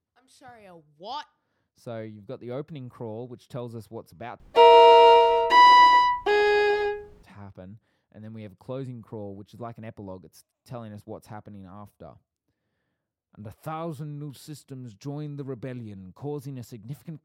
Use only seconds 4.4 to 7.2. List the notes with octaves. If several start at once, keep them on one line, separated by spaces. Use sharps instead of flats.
A#4 E5
B5
G#4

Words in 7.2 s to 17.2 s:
to happen, and then we have a closing crawl, which is like an epilogue. It's telling us what's happening after. And a thousand new systems joined the rebellion, causing a significant